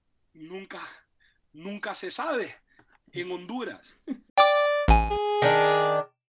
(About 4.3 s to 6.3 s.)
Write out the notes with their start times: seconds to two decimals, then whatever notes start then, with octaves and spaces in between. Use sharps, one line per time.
4.38 D5 G5 D6
4.88 A1 G#5
5.11 G#4
5.42 D#3 D4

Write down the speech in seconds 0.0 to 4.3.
nunca, nunca se sabe en Honduras.